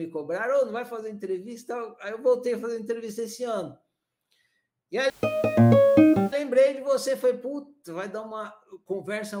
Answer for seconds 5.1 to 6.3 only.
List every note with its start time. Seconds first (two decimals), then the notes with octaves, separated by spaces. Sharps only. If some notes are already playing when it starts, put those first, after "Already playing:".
5.23 D#5
5.44 D#5
5.57 A#2
5.72 C#5
5.97 D#4
6.16 G3